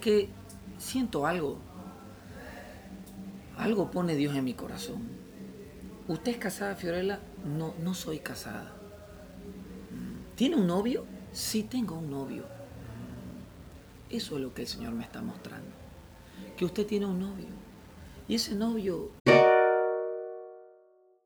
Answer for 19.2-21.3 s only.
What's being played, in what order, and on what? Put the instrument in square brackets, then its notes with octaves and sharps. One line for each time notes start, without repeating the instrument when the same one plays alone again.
[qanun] F#4 A#4 D5 D#5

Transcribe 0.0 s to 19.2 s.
qué? Siento algo. Algo pone Dios en mi corazón. ¿Usted es casada, Fiorella? No, no soy casada. "Mm, ¿Tiene un novio? Sí, tengo un novio. Eso es lo que el Señor me está mostrando. Que usted tiene un novio. Y ese novio